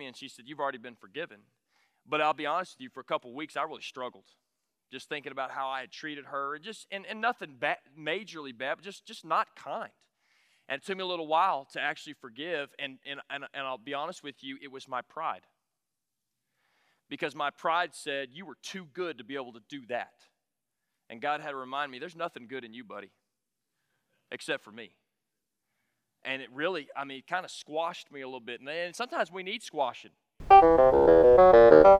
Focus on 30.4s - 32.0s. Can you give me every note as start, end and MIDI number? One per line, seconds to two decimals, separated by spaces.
30.51 30.58 67
30.62 30.74 52
30.78 30.91 48
30.92 31.06 37
31.07 31.23 40
31.23 31.35 47
31.38 31.51 54
31.53 31.66 46
31.71 31.80 39
31.84 31.94 55